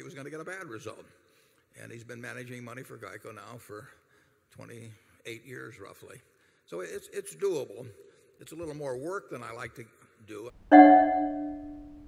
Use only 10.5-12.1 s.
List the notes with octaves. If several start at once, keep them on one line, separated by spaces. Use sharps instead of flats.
D4 C#5 D#5 E5 F#5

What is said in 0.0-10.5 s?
was going to get a bad result. And he's been managing money for GEICO now for 28 years roughly. So it's, it's doable. It's a little more work than I like to do.